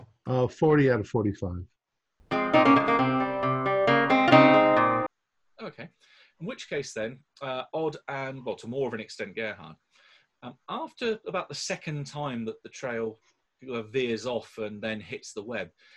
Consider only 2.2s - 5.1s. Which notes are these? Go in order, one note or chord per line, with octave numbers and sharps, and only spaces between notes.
F3 G#3 C4
A#2 C4 D#4
A#3 C#4
F3 G#3 A#3
A#3
C3 C4
G3
C3
G3
C#3 A#3
G#3 C4
F4
C#3 C4 D#4
G#3
A#2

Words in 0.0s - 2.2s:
Uh, 40 out of 45.